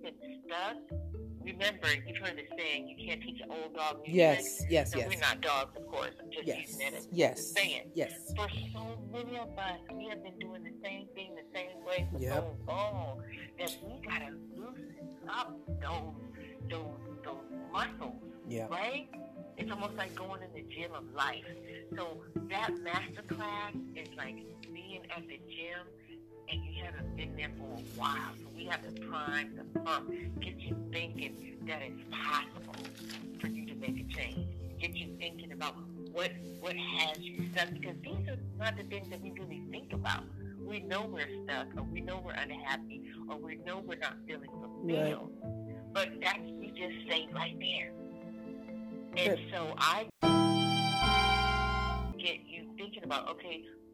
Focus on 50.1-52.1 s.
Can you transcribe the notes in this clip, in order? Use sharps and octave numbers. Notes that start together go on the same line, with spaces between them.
A#2 D#3 G3 E4 G5
B1 B2 G#3 F5 C6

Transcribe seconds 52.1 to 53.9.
get you thinking about, okay,